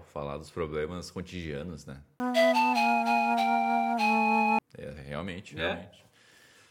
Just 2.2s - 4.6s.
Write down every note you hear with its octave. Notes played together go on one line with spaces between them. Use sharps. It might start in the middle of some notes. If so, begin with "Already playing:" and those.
Already playing: B3
E5
A5
A#3 G#5
G#5
G5
A3 G#5